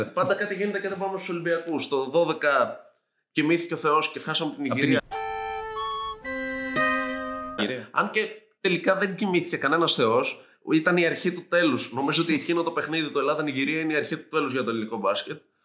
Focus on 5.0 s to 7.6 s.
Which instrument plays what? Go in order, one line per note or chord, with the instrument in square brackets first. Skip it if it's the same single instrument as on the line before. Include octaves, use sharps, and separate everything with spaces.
[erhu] A4 [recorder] G5
[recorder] C#6
[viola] C4 [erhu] C5 [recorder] B6
[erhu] C5 [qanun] D#5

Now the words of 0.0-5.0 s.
Πάντα κάτι γίνεται και δεν πάμε στους Ολυμπιακούς. Το 12 κοιμήθηκε ο Θεός και χάσαμε την Απ' την Ιγυρία.